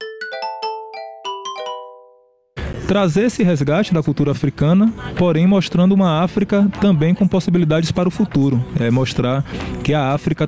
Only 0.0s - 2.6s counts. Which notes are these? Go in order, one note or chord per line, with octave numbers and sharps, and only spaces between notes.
A4 A6
F#6
C5 E5 G5
A5
A4 A5
E5 G5
G4 B5
C6
B4 D#5 G5
B5